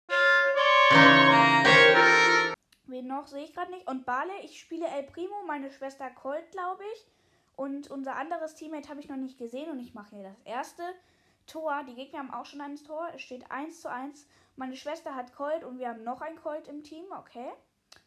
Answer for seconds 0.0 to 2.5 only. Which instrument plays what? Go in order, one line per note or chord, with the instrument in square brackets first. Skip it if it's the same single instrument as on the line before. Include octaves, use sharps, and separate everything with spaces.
[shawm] F4 [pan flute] C#5
[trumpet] C#5 [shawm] D5 [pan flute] C6
[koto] C#3 E3 D#4
[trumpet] A#3 [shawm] A#5
[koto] G4 C5 [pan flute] A#4 [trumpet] C#5
[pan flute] F4 [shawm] A4 [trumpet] A#4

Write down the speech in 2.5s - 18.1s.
wen noch, sehe ich gerade nicht. Und Bale, ich spiele El Primo, meine Schwester Colt, glaube ich. Und unser anderes Teammate habe ich noch nicht gesehen und ich mache hier das erste Tor. Die Gegner haben auch schon ein Tor. Es steht 1 zu 1. Meine Schwester hat Colt und wir haben noch ein Colt im Team. Okay.